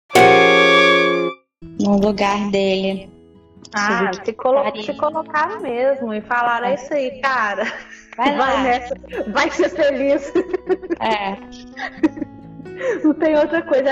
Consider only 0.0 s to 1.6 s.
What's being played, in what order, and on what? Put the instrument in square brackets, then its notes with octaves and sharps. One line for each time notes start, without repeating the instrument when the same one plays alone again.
[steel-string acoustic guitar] F3 C#4 G#4 [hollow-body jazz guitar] G4 A#4 F#5 [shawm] C#5 [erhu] D6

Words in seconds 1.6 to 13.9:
no lugar dele. Ah, se, colo se colocaram mesmo e falaram, é isso aí, cara. Vai, vai nessa, vai ser feliz. É. Não tem outra coisa.